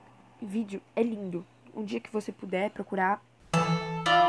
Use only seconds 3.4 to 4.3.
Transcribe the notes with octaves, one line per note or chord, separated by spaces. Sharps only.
E3 A4
E4 F4 D5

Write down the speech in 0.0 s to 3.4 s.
vídeo é lindo. Um dia que você puder procurar,